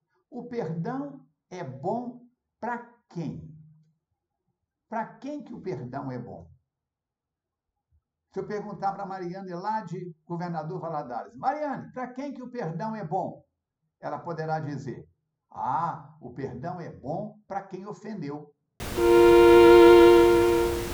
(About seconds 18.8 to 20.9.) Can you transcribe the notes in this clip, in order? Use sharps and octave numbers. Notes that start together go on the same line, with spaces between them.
F4 A#4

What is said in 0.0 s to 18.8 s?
o perdão é bom para quem? Para quem que o perdão é bom? Se eu perguntar para Mariane lá de Governador Valadares, Mariane, para quem que o perdão é bom? Ela poderá dizer, ah, o perdão é bom para quem ofendeu.